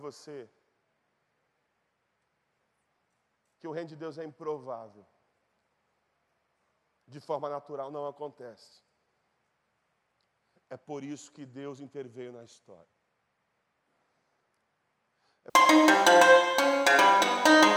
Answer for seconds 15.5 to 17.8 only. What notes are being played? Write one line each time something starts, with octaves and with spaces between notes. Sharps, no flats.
C6
D#4
G3
F3
C5
C#4
C#3
G3
B3
D#4
G#3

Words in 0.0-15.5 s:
você que o reino de Deus é improvável. De forma natural não acontece. É por isso que Deus interveio na história. É